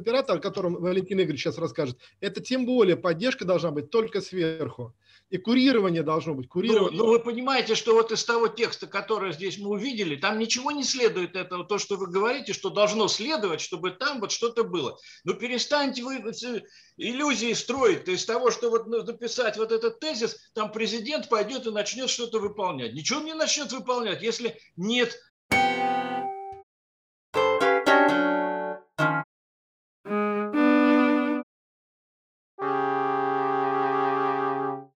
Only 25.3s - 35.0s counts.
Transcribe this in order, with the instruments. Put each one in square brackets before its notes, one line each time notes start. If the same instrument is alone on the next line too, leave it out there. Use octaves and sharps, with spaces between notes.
[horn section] C3 F3 B3 [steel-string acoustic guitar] G4 [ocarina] G5 [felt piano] C#7
[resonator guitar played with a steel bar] G2 A4 C5
C#4 G4 B4 F5
C#4 D4 F#4 G4 C#5 D#5
F#3 A3 C#4 D4
D#3 F3 C#4
[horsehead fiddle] G#3
B3 D4
[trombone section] C#3 G4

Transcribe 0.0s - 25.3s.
оператор, о котором Валентин Игоревич сейчас расскажет, это тем более поддержка должна быть только сверху. И курирование должно быть. Курирование. Ну, ну, вы понимаете, что вот из того текста, который здесь мы увидели, там ничего не следует этого, то, что вы говорите, что должно следовать, чтобы там вот что-то было. Ну, перестаньте вы иллюзии строить. То есть того, что вот написать вот этот тезис, там президент пойдет и начнет что-то выполнять. Ничего не начнет выполнять, если нет